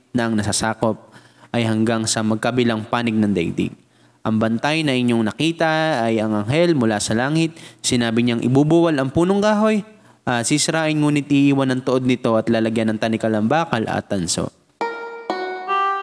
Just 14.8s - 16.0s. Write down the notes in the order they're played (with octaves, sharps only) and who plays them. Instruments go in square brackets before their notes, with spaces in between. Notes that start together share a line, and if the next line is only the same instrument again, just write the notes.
[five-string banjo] A#4
F#4
[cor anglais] G4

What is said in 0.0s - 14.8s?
ang nasasakop ay hanggang sa magkabilang panig ng daigdig. Ang bantay na inyong nakita ay ang anghel mula sa langit. Sinabi niyang ibubuwal ang punong kahoy. Uh, sisirain ngunit iiwan ng tuod nito at lalagyan ng tanikal ng bakal at tanso.